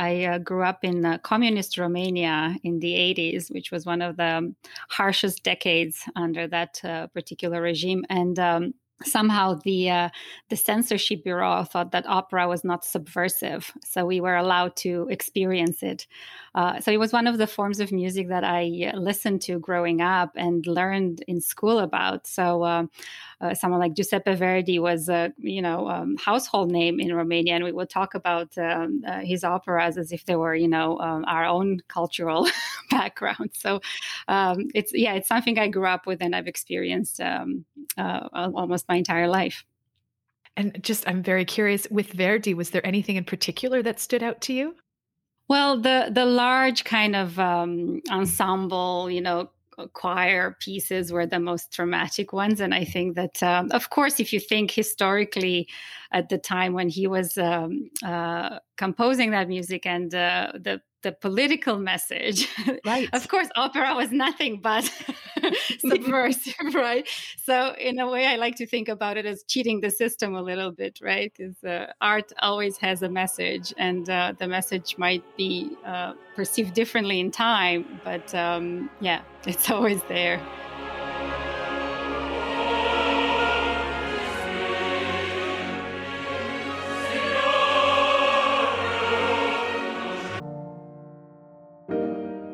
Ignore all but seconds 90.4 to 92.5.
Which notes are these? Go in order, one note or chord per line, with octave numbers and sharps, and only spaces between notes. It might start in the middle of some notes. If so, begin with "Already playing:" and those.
Already playing: D3 F3 A#3 F4
G3 A#3 D#4 A#4 D#5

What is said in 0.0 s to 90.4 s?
I uh, grew up in uh, communist Romania in the 80s, which was one of the harshest decades under that uh, particular regime. And um, somehow the uh, the censorship bureau thought that opera was not subversive so we were allowed to experience it. Uh, so it was one of the forms of music that i listened to growing up and learned in school about. So uh, uh someone like giuseppe verdi was a you know um, household name in romania and we would talk about um, uh, his operas as if they were you know um, our own cultural background so um, it's yeah it's something i grew up with and i've experienced um, uh, almost my entire life. And just, I'm very curious with Verdi, was there anything in particular that stood out to you? Well, the the large kind of um, ensemble, you know, choir pieces were the most dramatic ones, and I think that, um, of course, if you think historically, at the time when he was um, uh, composing that music and uh, the the political message. Right. of course, opera was nothing but subversive, right? So, in a way, I like to think about it as cheating the system a little bit, right? Because uh, art always has a message, and uh, the message might be uh, perceived differently in time, but um, yeah, it's always there.